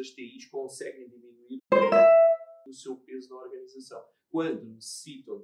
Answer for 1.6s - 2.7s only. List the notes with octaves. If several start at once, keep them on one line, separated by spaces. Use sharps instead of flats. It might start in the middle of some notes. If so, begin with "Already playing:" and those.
C5
A#4
E5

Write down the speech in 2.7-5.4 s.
o seu peso na organização quando necessitam